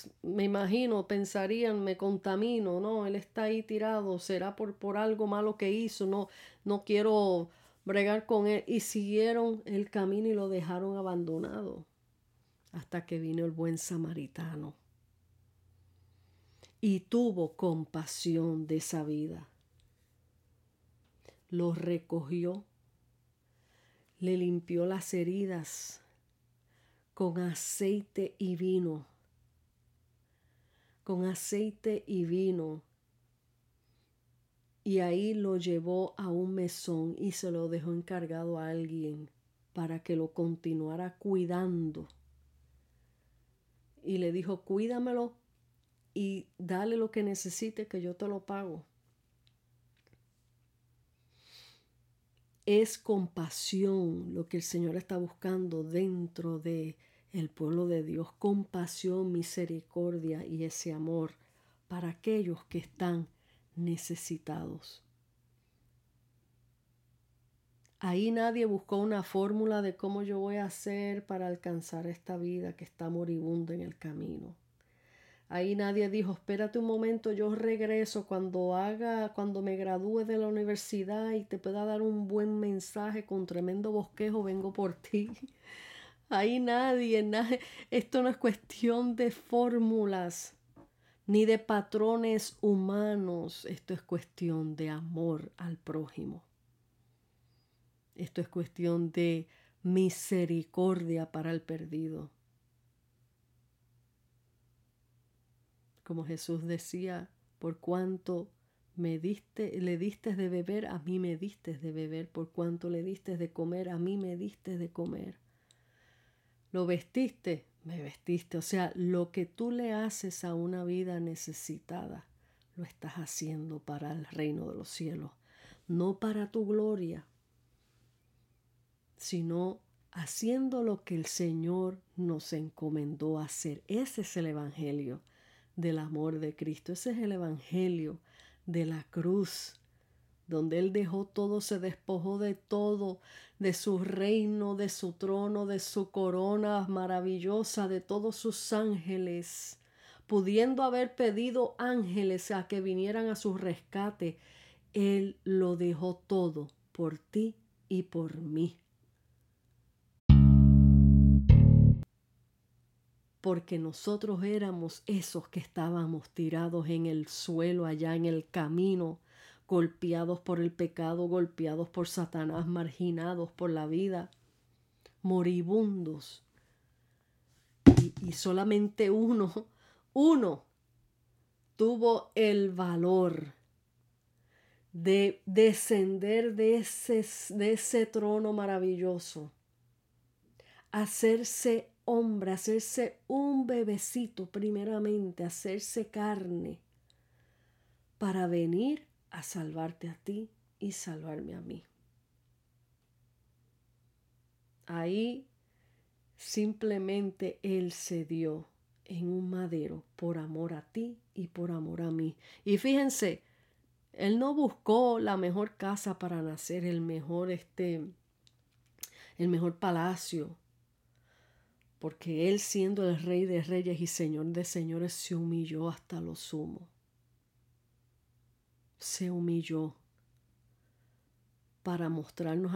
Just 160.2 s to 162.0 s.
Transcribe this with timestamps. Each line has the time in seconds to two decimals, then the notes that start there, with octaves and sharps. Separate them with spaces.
160.29 C#2
161.49 D1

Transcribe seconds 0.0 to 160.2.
me imagino, pensarían, me contamino, no, él está ahí tirado, será por, por algo malo que hizo, no, no quiero bregar con él. Y siguieron el camino y lo dejaron abandonado hasta que vino el buen samaritano. Y tuvo compasión de esa vida lo recogió, le limpió las heridas con aceite y vino, con aceite y vino. Y ahí lo llevó a un mesón y se lo dejó encargado a alguien para que lo continuara cuidando. Y le dijo, cuídamelo y dale lo que necesite que yo te lo pago. Es compasión lo que el Señor está buscando dentro de el pueblo de Dios, compasión, misericordia y ese amor para aquellos que están necesitados. Ahí nadie buscó una fórmula de cómo yo voy a hacer para alcanzar esta vida que está moribunda en el camino. Ahí nadie dijo, espérate un momento, yo regreso cuando haga, cuando me gradúe de la universidad y te pueda dar un buen mensaje con tremendo bosquejo, vengo por ti. Ahí nadie, nadie, esto no es cuestión de fórmulas ni de patrones humanos, esto es cuestión de amor al prójimo. Esto es cuestión de misericordia para el perdido. Como Jesús decía, por cuanto me diste, le diste de beber, a mí me diste de beber, por cuanto le diste de comer, a mí me diste de comer. Lo vestiste, me vestiste. O sea, lo que tú le haces a una vida necesitada, lo estás haciendo para el reino de los cielos, no para tu gloria, sino haciendo lo que el Señor nos encomendó hacer. Ese es el Evangelio del amor de Cristo. Ese es el Evangelio de la cruz, donde Él dejó todo, se despojó de todo, de su reino, de su trono, de su corona maravillosa, de todos sus ángeles, pudiendo haber pedido ángeles a que vinieran a su rescate. Él lo dejó todo por ti y por mí